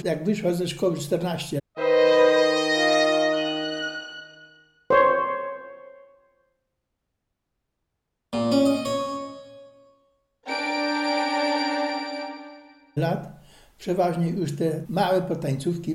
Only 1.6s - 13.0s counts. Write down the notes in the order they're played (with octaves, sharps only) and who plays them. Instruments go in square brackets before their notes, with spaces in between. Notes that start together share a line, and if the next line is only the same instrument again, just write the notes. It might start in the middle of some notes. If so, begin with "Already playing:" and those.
[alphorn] D#3 [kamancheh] B4 C5 [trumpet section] D#5
[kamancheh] F4
F#6
[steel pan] C5 C#5
[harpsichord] A#2
C#4
D#5
C#5
[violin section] C#4 D4 G5 A#5 D7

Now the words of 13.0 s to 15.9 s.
lat, przeważnie już te małe potańcówki